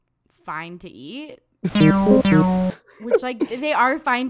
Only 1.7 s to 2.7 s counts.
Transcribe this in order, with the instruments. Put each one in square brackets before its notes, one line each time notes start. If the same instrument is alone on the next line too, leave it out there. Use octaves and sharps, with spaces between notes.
[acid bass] G#3
[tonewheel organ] D#3 [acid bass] G3
[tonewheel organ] G#3 C4
[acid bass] G3
[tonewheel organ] D#3 [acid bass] F#3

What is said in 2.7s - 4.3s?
which like they are fine